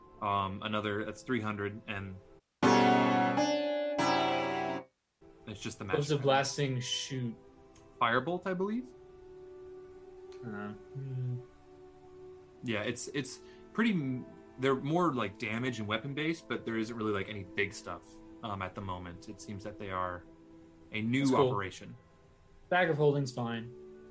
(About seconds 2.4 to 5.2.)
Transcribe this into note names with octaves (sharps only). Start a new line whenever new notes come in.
G#2 B2 G3 C#4 F4 A4
D4 G#5
F#2 C3 E4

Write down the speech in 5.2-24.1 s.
it's just the magic. Gloves of blasting shoot. firebolt, I believe. Uh, Yeah, it's it's pretty. They're more like damage and weapon based, but there isn't really like any big stuff um, at the moment. It seems that they are a new cool. operation. bag of holding's fine.